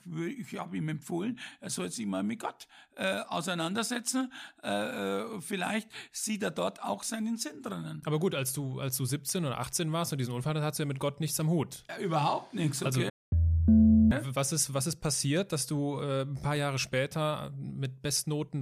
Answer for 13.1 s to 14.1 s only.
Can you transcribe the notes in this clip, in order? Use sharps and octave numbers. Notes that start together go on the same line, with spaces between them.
E2
A3